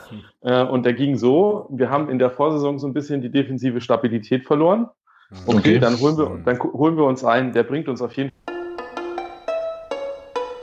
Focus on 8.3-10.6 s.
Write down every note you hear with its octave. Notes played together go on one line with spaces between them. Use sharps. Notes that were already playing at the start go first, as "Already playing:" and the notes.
F4
B3
F4
G5
E5
C#5
B4